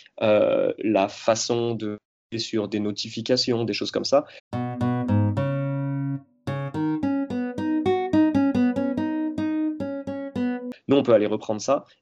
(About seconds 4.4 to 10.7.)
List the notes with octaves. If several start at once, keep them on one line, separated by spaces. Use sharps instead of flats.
B2
B2
G#2
C#3
C#3
D#3
C#4
B3
D#4
F#4
D#4
C#4
B3
C#4
D#4
D#4
C#4
C#4
B3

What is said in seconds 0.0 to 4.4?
euh, la façon de sur des notifications, des choses comme ça.